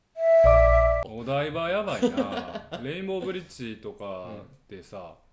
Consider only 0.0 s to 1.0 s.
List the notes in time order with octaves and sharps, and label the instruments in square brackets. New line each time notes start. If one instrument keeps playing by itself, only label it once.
[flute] E5
[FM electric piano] A#1 D5 D6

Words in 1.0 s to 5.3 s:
お台場やばいな。レインボーブリッジとかでさ、